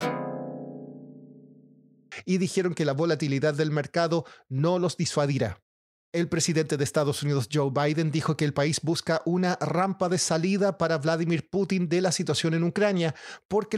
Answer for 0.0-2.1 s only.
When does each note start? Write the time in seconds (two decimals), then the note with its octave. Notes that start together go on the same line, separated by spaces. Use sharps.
0.01 D3 F3 G#3 B3 C4 G#4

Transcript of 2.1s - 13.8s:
y dijeron que la volatilidad del mercado no los disuadirá. El presidente de Estados Unidos, Joe Biden, dijo que el país busca una rampa de salida para Vladimir Putin de la situación en Ucrania porque